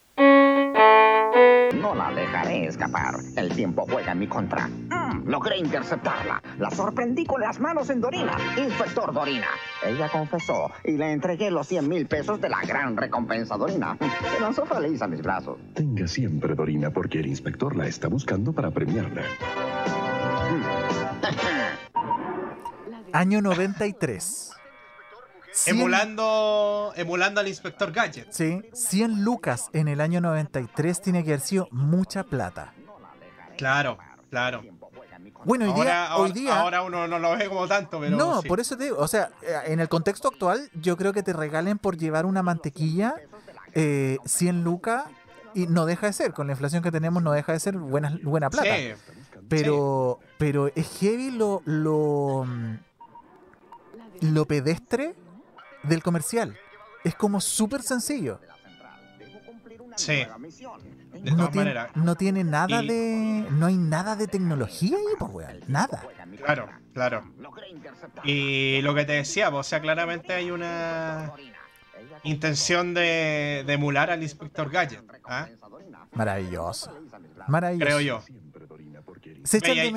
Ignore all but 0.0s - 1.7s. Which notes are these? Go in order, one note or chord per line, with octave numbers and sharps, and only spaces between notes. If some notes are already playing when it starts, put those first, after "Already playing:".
C#4
A3
B3